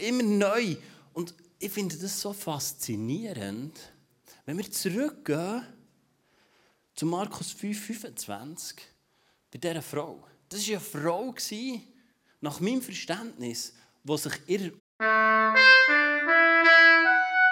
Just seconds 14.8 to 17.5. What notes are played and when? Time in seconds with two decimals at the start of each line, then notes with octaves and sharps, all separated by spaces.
15.01 A3
15.55 C5
15.88 D4
16.27 E4
16.64 E4
17.06 F#5